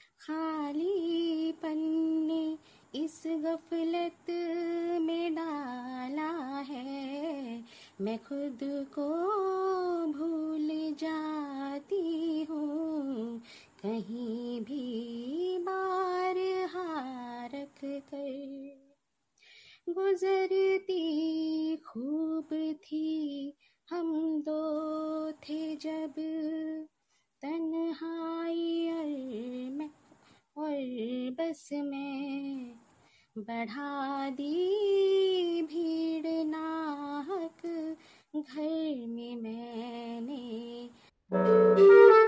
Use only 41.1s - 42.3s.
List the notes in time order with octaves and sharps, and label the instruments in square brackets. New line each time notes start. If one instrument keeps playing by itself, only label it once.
[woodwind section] E2 F#3
[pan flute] A4
G4
[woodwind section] A#4
A4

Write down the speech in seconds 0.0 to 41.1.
खाली पन्ने इस गफलत में डाला है। मैं खुद को भूल जाती हूँ। कहीं भी बार हारख कर गुजरती खूब थी। हम दो थे जब तन्हाई और मैं और बस में बढ़ा दी भीड़ नाहक। घर में मैंने